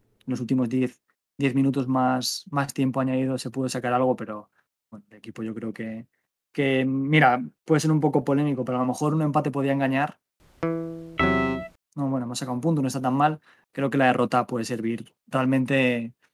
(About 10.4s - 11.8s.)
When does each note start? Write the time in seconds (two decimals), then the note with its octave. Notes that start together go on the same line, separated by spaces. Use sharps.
10.63 E3
11.19 E2 C3 F#3 E5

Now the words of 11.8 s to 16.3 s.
No, bueno, hemos sacado un punto, no está tan mal. Creo que la derrota puede servir realmente